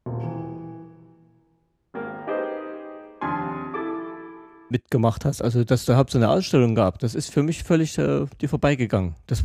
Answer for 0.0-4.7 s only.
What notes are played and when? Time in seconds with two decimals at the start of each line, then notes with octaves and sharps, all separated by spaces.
0.06 D#1
0.23 E3
1.94 G#1 A#3
2.27 D#4 G4 G#4 B4 C5 D#5
3.21 D#2 C3 F3 D4 G#5 C6
3.74 E4 A4 D6